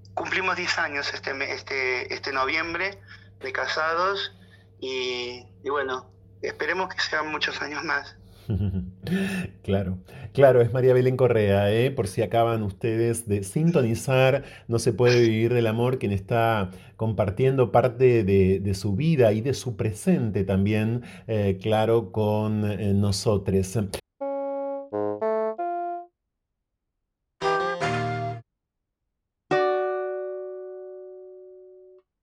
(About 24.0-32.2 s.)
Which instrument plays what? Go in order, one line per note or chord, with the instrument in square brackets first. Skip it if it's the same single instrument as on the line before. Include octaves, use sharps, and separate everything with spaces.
[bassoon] C#4
G#2
A3
F4
[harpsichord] E3 D#4 [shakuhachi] G4
[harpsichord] F3
[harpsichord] D#2 A#2 [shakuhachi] F5
[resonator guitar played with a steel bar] F#4 D5